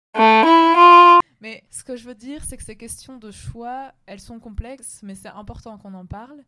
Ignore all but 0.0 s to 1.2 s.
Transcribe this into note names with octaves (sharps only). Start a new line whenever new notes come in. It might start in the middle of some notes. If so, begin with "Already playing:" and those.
A3
E4
F4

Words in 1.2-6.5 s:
Mais ce que je veux dire, c'est que ces questions de choix, elles sont complexes, mais c'est important qu'on en parle.